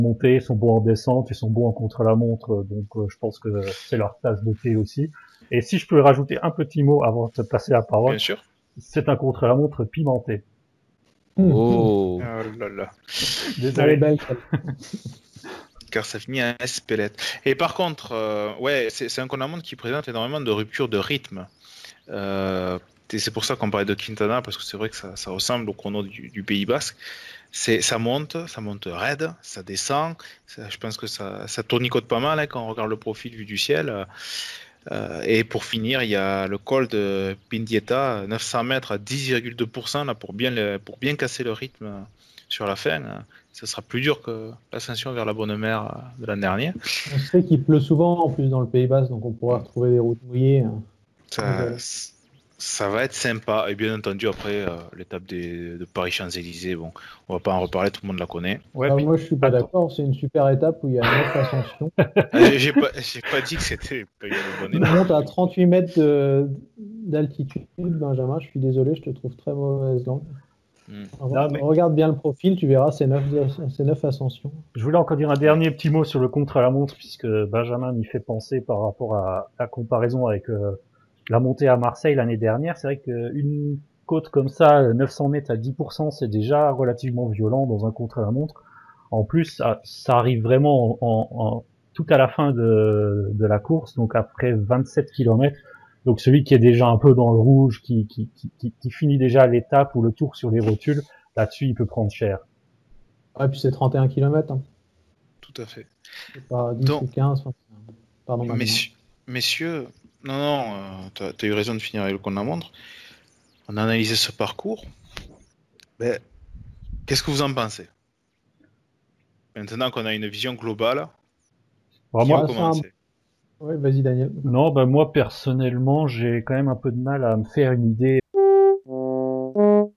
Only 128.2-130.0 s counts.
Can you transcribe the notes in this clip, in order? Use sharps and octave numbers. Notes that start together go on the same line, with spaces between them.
G4
C3
G#3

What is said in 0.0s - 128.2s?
montée, ils sont bons en descente, ils sont bons en contre-la-montre, donc euh, je pense que c'est leur tasse de thé aussi. Et si je peux rajouter un petit mot avant de te passer la parole, c'est un contre-la-montre pimenté. Oh, oh là là. Désolé, Car ça finit à espélette. Et par contre, euh, ouais, c'est un contre-la-montre qui présente énormément de ruptures de rythme. Euh, c'est pour ça qu'on parlait de Quintana, parce que c'est vrai que ça, ça, ressemble au chrono du, du Pays Basque c'est ça monte, ça monte raide, ça descend. je pense que ça, ça tournicote pas mal hein, quand on regarde le profil vu du ciel. Euh, et pour finir, il y a le col de Pindieta, 900 mètres à 10,2% là pour bien pour bien casser le rythme sur la fin. Ce sera plus dur que l'ascension vers la Bonne Mer de l'année dernière. On sait qu'il pleut souvent en plus dans le Pays Basque, donc on pourra retrouver des routes mouillées. Ça, ça va être sympa. Et bien entendu, après, euh, l'étape de Paris-Champs-Élysées, bon, on va pas en reparler, tout le monde la connaît. Ouais, ah, moi, je suis pas d'accord. C'est une super étape où il y a 9 ascensions. Ah, j'ai pas, pas, dit que c'était une bonne étape. On monte à 38 mètres d'altitude, Benjamin. Je suis désolé, je te trouve très mauvaise langue. Hmm. Regarde bien le profil, tu verras, c'est 9, 9 ascensions. Je voulais encore dire un dernier petit mot sur le contre-la-montre, puisque Benjamin m'y fait penser par rapport à la comparaison avec euh, la montée à Marseille l'année dernière, c'est vrai qu'une côte comme ça, 900 mètres à 10%, c'est déjà relativement violent dans un contre-la-montre. En plus, ça, arrive vraiment en, tout à la fin de, la course, donc après 27 km. Donc celui qui est déjà un peu dans le rouge, qui, qui, finit déjà l'étape ou le tour sur les rotules, là-dessus, il peut prendre cher. Ouais, puis c'est 31 km. Hein. Tout à fait. Pas 10 ou 15. Pardon. Messieurs, messieurs, non, non, euh, tu as, eu raison de finir avec le compte de la montre. On a analysé ce parcours. Mais qu'est-ce que vous en pensez? Maintenant qu'on a une vision globale, on va commencer? Oui, vas-y Daniel. Non, ben moi personnellement, j'ai quand même un peu de mal à me faire une idée